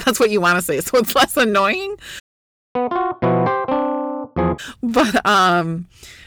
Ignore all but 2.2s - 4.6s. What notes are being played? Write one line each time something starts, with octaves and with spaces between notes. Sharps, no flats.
B3
F4 F#4
B2 F3 B3 E4 F#4
G4 C5
C4 D4
E2 F3 G#4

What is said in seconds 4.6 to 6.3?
But um